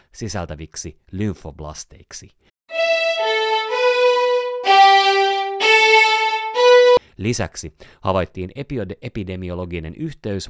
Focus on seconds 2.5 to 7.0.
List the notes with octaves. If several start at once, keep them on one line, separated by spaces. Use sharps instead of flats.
E5
A4
B4
G4
A4
B4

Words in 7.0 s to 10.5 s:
Lisäksi havaittiin epidemiologinen yhteys